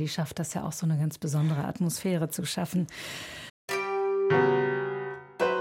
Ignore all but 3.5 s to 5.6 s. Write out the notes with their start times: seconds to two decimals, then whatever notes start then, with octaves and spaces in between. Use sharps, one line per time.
3.69 G3 G4 G5
4.30 C#3 F#3 B3
5.40 F#3 B4 C5 E5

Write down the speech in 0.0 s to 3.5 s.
Die schafft das ja auch so eine ganz besondere Atmosphäre zu schaffen.